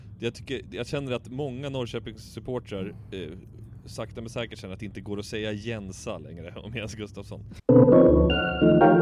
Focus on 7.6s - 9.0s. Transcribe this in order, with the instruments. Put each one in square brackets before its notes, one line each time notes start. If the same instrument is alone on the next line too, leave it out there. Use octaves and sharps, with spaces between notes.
[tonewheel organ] B2 D3 B3 C4 A4 B4
F3 C4 D#4 C#5
D2
F#5 F6
D#3 F3 A3 D#4
F4 G4 A#4 C#5 F5 G5